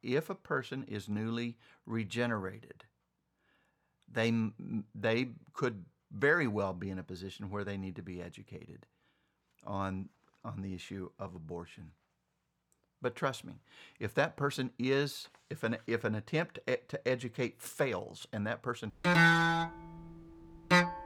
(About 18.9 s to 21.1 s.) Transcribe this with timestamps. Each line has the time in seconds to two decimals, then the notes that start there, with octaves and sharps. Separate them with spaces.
19.04 F3
19.15 E3
20.71 F3